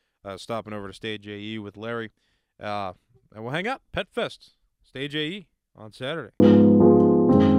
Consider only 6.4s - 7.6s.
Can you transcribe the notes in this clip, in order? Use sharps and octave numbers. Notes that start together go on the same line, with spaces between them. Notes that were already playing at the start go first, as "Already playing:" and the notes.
Already playing: G#2 F3 G#3 B3
G#2 F3 G#3 B3
F#2 D#3 G#3 C4 D#4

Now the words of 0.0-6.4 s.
uh, stopping over to Stage AE with Larry. Uh, and we'll hang out. Pet Fest, Stage AE on Saturday.